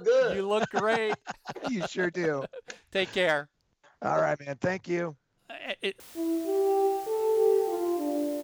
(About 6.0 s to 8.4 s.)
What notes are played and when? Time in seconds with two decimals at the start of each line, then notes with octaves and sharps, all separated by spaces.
6.16 E4
6.46 G4
7.07 A4
7.37 G4
7.68 F4
7.98 D4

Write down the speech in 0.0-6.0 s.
good. You look great. you sure do. Take care. All right, man. Thank you. it, it-